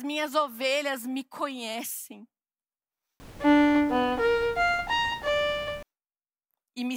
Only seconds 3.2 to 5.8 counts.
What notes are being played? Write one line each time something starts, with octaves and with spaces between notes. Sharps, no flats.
D4
B3
A#4
F5
A#5
D5